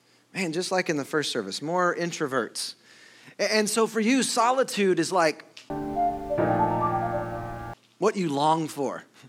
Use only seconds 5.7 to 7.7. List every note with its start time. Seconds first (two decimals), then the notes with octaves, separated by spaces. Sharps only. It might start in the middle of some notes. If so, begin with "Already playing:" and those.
Already playing: D3 A3 D4 G4
5.96 F5
6.29 D5
6.38 A#2 F3 A3 D#4 D#5
6.48 G5
6.58 A5
6.70 A#5
6.81 D6
6.92 G5
7.01 F5
7.12 D5